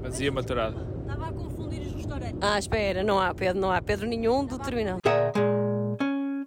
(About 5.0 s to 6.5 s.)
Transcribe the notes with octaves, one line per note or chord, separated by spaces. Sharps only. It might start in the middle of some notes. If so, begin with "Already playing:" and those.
D2 A#2 G#4 A#4 E5 F#5
A#2 G#3
C#4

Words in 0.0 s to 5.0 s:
Vazia maturada. Estava a confundir os restaurantes. Ah, espera, não há Pedro, não há Pedro nenhum do Estava terminal.